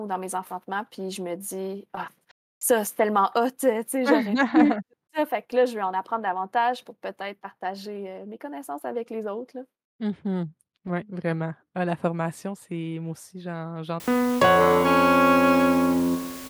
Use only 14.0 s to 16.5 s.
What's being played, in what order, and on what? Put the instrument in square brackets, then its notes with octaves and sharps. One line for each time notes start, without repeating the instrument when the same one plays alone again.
[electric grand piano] B3
[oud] F2 [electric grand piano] C#5 F#5
[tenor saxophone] D3
C#4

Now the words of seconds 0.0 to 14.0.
ou dans mes enfantements, puis je me dis, ah, ça, c'est tellement hot, tu sais, j'aurais ça. Fait que là, je vais en apprendre davantage pour peut-être partager euh, mes connaissances avec les autres. Mm-hmm. Oui, vraiment. Ah, la formation, c'est moi aussi, j'en